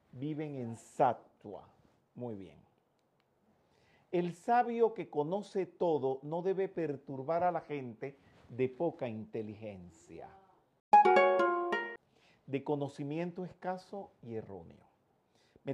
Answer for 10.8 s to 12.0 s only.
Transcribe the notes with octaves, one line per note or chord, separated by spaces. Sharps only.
G#5
F#4 A#4
C#5
F4
A#4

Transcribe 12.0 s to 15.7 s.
de conocimiento escaso y erróneo. Me